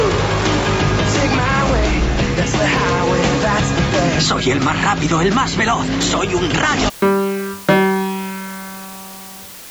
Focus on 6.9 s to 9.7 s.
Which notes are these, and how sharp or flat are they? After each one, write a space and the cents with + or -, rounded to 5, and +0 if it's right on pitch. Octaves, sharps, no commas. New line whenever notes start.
G3 +0
G3 -40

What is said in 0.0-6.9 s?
take my way. That's the highway, that's the best. Soy el más rápido, el más veloz. Soy un rayo.